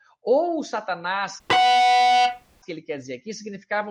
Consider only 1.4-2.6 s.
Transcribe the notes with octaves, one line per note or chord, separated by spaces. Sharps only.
B4 F#5